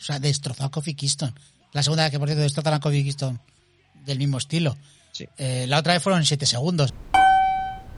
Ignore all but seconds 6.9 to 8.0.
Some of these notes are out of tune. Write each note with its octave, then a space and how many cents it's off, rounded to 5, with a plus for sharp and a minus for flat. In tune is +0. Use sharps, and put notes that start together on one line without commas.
G5 -45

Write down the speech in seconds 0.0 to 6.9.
O sea, destrozó a Kofi Kingston. La segunda vez que, por cierto, destrozan a Kofi Kingston del mismo estilo. Sí. Eh, la otra vez fueron 7 segundos.